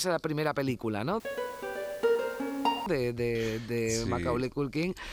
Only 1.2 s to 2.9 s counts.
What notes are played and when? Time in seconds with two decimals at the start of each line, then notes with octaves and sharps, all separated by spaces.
1.25 C#5
1.37 B4
1.62 G4
1.75 D5
2.03 A#4
2.19 C5
2.40 C#4
2.65 A#5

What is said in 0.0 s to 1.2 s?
Es la primera película, ¿no?